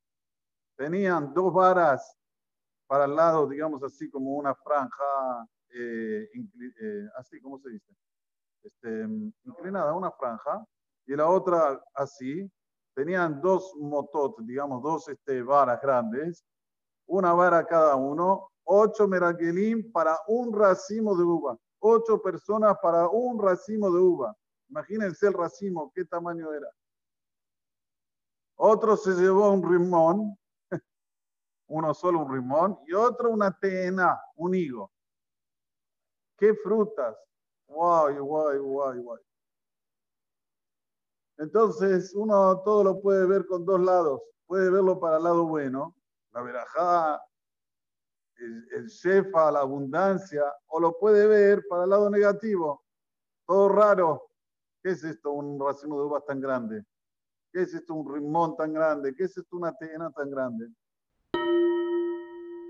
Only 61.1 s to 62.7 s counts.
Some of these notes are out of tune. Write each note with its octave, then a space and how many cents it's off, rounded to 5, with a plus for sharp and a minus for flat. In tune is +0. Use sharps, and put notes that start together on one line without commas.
F4 -20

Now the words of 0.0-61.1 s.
Tenían dos varas para el lado, digamos así, como una franja, eh, eh, así como se dice, este, inclinada, una franja, y la otra así. Tenían dos motot, digamos, dos este, varas grandes, una vara cada uno, ocho meraquelim para un racimo de uva, ocho personas para un racimo de uva. Imagínense el racimo, qué tamaño era. Otro se llevó un rimón, uno solo un rimón, y otro una tena, un higo. ¿Qué frutas? Guay, guay, guay, guay. Entonces, uno todo lo puede ver con dos lados. Puede verlo para el lado bueno, la verajá, el, el shefa, la abundancia, o lo puede ver para el lado negativo, todo raro. ¿Qué es esto, un racimo de uvas tan grande? ¿Qué es esto, un rimón tan grande? ¿Qué es esto, una tena tan grande?